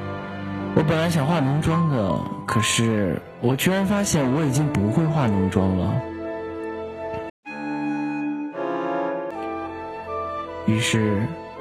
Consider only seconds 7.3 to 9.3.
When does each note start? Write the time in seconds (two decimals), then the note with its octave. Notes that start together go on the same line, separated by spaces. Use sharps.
7.46 D2 D4 G#5
8.53 C#3 E3 F3 C#5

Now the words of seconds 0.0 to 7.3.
我本来想化浓妆的，可是我居然发现我已经不会化浓妆了。